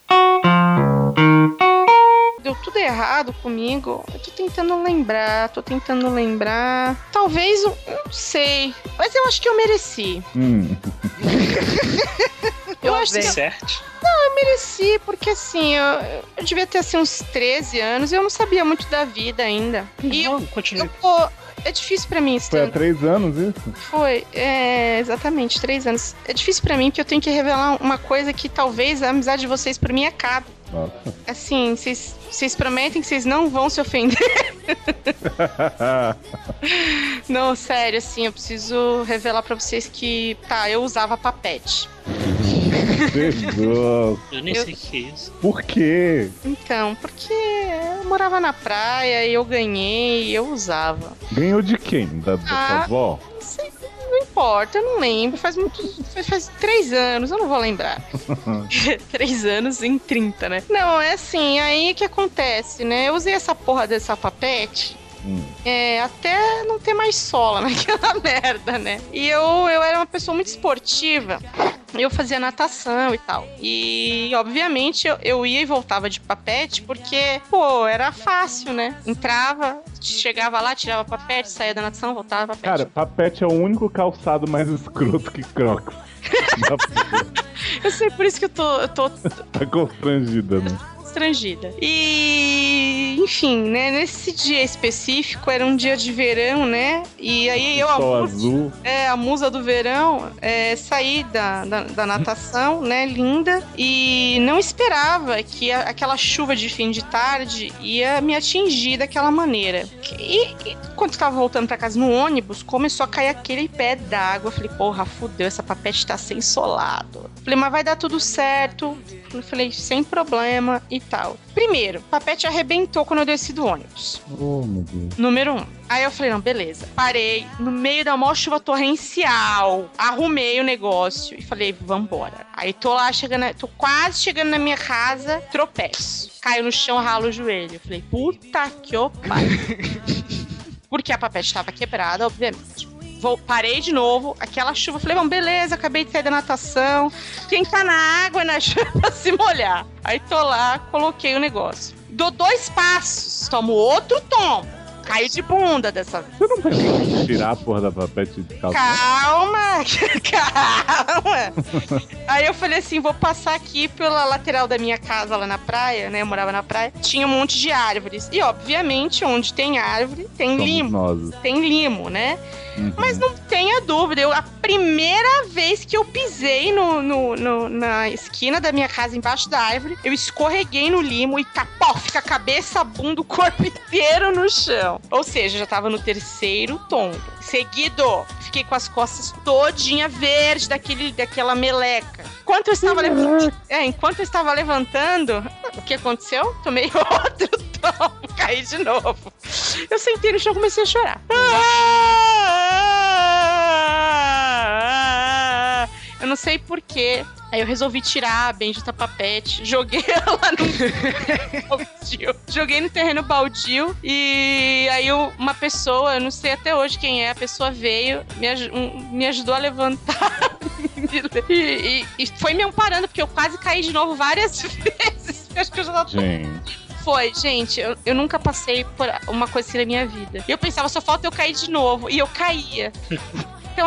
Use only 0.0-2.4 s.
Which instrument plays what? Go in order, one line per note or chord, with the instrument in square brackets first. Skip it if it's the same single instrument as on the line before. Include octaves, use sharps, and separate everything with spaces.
[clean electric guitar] F#4
F3
C#2
D#3
F#4
A#4